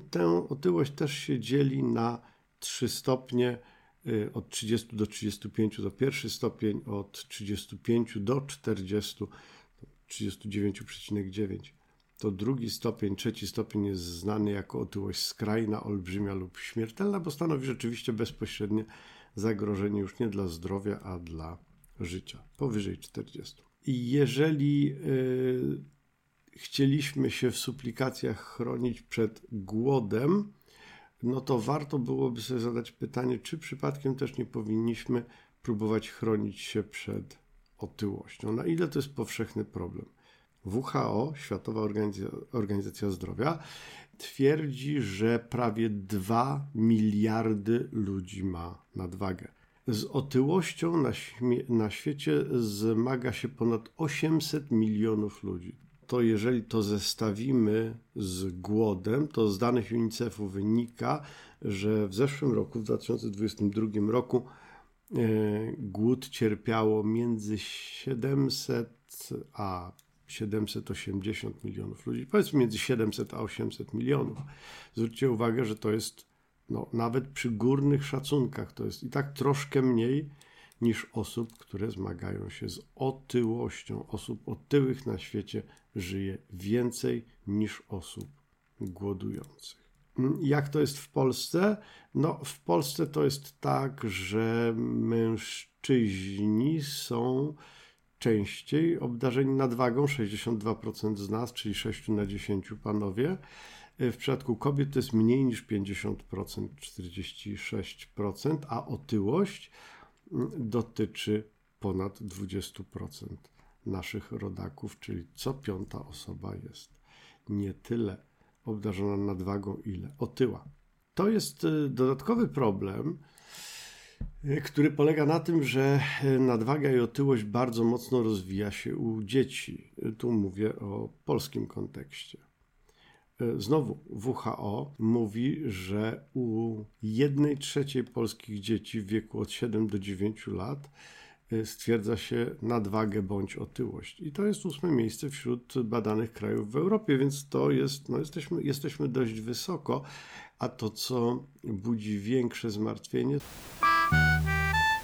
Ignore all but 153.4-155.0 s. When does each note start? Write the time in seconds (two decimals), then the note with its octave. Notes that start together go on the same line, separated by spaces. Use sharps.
153.83 E4 D6
154.12 D#2 F#5
154.46 G4
154.73 A5